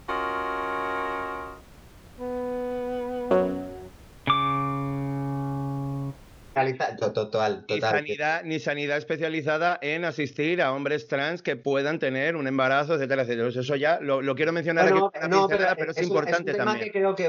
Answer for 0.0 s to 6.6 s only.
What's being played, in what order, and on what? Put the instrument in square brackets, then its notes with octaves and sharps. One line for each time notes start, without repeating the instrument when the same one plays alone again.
[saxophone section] C#4 F4 F#4 A#4 D#5
[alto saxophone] B3
[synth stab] F#2 F#3
[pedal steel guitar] C#3 D6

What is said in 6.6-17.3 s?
total, ni, sanidad, ni sanidad especializada en asistir a hombres trans que puedan tener un embarazo, etcétera, etcétera. Eso ya lo, quiero mencionar aquí, pero, es, importante es un tema que creo que